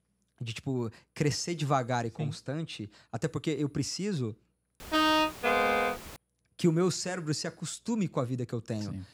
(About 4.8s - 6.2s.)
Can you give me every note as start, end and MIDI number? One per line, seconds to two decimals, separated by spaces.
4.92 5.24 63
5.43 5.90 56
5.43 5.90 58
5.43 5.90 59
5.43 5.90 72